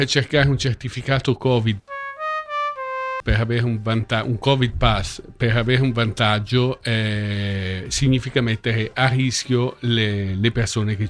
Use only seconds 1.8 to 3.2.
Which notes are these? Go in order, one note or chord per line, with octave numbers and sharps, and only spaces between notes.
C#5
D#5
D5
C5